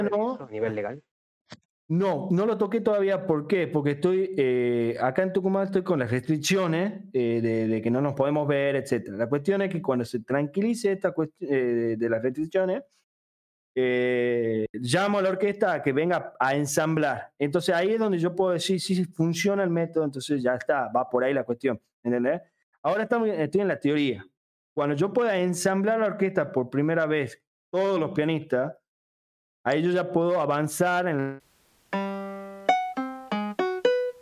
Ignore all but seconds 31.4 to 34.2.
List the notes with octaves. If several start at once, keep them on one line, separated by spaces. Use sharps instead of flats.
G3
F#5
C4
G#3
F#4
B4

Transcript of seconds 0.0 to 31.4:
no. ¿A nivel legal? No, no lo toqué todavía. ¿Por qué? Porque estoy eh, acá en Tucumán, estoy con las restricciones eh, de, que no nos podemos ver, etc. La cuestión es que cuando se tranquilice esta cuestión eh, de las restricciones, llamo a la orquesta a que venga a ensamblar. Entonces ahí es donde yo puedo decir si funciona el método, entonces ya está, va por ahí la cuestión. ¿Entendés? Ahora estoy en la teoría. Cuando yo pueda ensamblar la orquesta por primera vez, todos los pianistas, Ahí yo ya puedo avanzar en